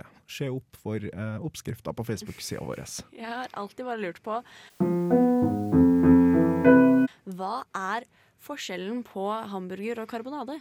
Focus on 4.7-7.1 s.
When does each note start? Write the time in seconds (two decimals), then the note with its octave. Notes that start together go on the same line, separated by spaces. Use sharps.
4.80 F3
5.10 B3
5.42 G#2
5.72 F2
6.03 F2
6.33 E3
6.64 C3 B4